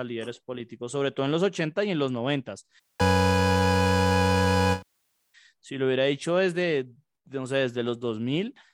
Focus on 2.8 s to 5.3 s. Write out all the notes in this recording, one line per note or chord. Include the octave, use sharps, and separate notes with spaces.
F#2 B4 G#5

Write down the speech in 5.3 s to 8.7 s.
Si lo hubiera dicho desde, no sé, desde los 2000,